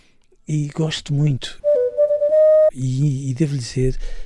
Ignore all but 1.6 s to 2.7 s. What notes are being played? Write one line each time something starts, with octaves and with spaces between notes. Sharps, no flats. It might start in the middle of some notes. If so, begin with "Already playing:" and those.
D5
B4
D5
D5
D5
D#5